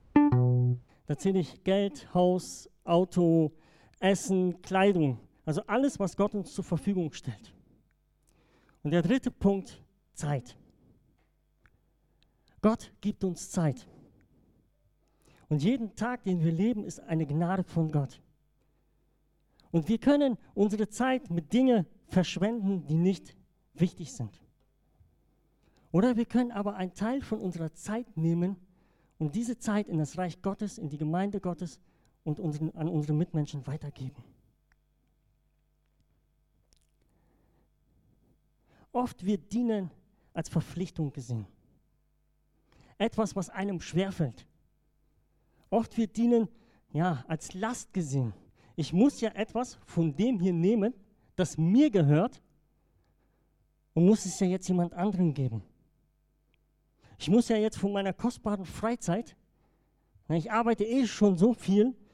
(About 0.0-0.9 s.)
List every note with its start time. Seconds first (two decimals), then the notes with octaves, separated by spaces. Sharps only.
0.16 D4
0.32 B2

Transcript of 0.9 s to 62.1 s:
Da zähle ich Geld, Haus, Auto, Essen, Kleidung. Also alles, was Gott uns zur Verfügung stellt. Und der dritte Punkt, Zeit. Gott gibt uns Zeit. Und jeden Tag, den wir leben, ist eine Gnade von Gott. Und wir können unsere Zeit mit Dingen verschwenden, die nicht wichtig sind. Oder wir können aber einen Teil von unserer Zeit nehmen und diese Zeit in das Reich Gottes, in die Gemeinde Gottes und unseren, an unsere Mitmenschen weitergeben. Oft wird Dienen als Verpflichtung gesehen. Etwas, was einem schwerfällt. Oft wird Dienen ja als Last gesehen. Ich muss ja etwas von dem hier nehmen, das mir gehört, und muss es ja jetzt jemand anderem geben. Ich muss ja jetzt von meiner kostbaren Freizeit, ich arbeite eh schon so viel,